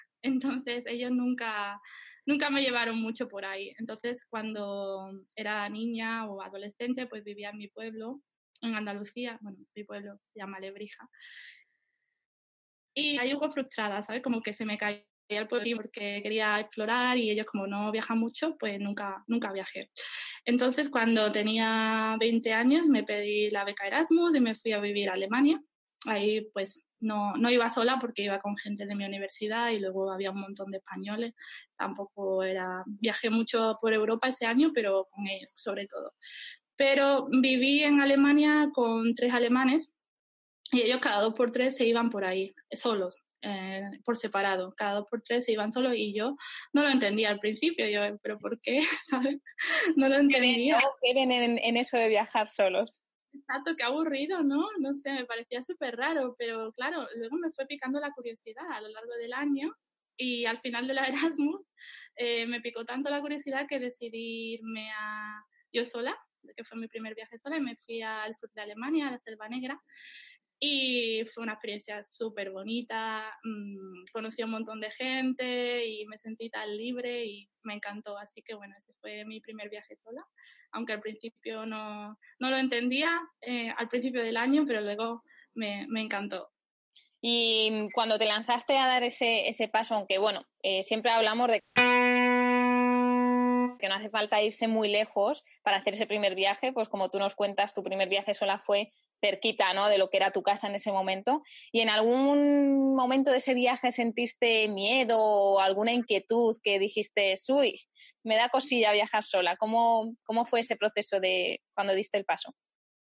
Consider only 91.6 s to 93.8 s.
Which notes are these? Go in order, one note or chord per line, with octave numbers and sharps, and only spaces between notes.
B3 B4